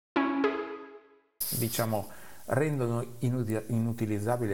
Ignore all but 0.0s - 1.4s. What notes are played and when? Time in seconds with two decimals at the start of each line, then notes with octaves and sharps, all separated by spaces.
0.16 C#4 E4
0.44 E4 G#4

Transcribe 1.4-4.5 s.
diciamo, rendono inuti- inutilizzabile